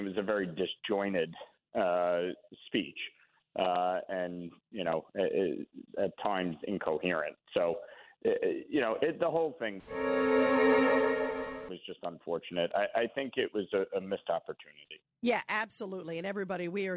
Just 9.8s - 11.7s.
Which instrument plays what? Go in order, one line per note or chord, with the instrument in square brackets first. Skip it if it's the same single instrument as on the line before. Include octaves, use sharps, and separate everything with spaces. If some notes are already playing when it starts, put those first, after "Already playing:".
[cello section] C4 A4 A#4 C#5 D#5